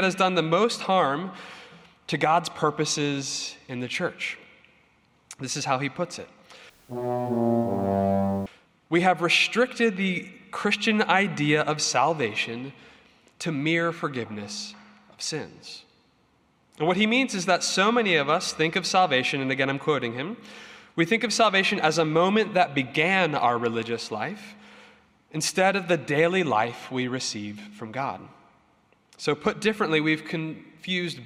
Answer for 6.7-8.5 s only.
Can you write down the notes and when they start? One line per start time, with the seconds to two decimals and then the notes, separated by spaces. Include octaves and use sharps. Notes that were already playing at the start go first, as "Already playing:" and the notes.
6.91 B2
7.28 A#2
7.65 G2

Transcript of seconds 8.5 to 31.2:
We have restricted the Christian idea of salvation to mere forgiveness of sins. And what he means is that so many of us think of salvation, and again I'm quoting him, we think of salvation as a moment that began our religious life instead of the daily life we receive from God. So, put differently, we've confused